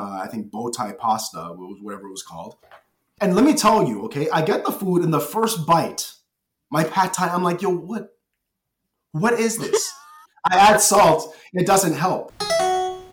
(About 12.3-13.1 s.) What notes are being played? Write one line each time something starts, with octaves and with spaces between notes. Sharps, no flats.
G#4
E5
F#4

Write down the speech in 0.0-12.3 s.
Uh, I think bow tie pasta, whatever it was called. And let me tell you, okay, I get the food in the first bite. My pad thai. I'm like, yo, what? What is this? I add salt. It doesn't help.